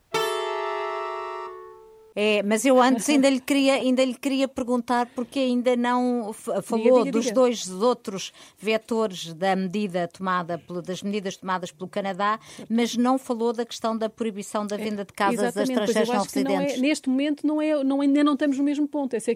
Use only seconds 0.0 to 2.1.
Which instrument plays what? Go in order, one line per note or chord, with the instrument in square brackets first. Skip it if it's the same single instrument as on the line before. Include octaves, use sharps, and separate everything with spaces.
[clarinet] F#4 [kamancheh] G#4 E5 [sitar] A4 [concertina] A#5 D6 E6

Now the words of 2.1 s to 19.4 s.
É, mas eu antes ainda lhe queria, ainda lhe queria perguntar porque ainda não falou diga, diga, dos diga. dois outros vetores da medida tomada, das medidas tomadas pelo Canadá, mas não falou da questão da proibição da venda de casas a estrangeiros não residentes. Não é, neste momento não é, não, ainda não estamos no mesmo ponto, essa é